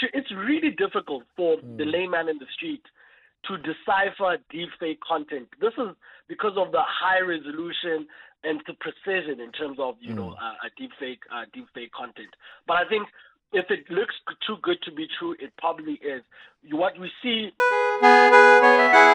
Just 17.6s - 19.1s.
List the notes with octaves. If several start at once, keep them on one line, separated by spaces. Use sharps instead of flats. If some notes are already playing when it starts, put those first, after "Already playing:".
Already playing: B4
G#4
B3 G#4
G#4 B4
B3 C#5
E5
E4 G#4 F#5